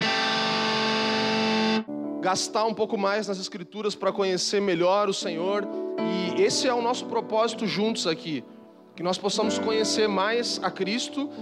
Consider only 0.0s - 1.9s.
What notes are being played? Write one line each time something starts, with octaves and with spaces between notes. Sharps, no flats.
A3 G4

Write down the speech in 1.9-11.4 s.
gastar um pouco mais nas Escrituras para conhecer melhor o Senhor. E esse é o nosso propósito juntos aqui. Que nós possamos conhecer mais a Cristo